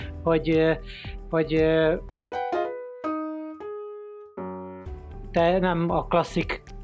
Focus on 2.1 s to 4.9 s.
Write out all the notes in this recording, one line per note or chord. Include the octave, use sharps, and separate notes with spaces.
B4 F#5 G5
F4 G#4 D#5
B4
D#4 D#6
G#4
F#2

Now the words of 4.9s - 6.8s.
te nem a klasszik